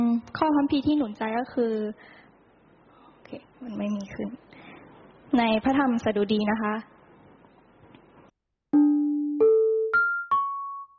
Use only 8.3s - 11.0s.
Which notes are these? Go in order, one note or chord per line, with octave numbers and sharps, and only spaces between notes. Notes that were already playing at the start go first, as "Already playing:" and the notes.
D4
A4
F6
C#6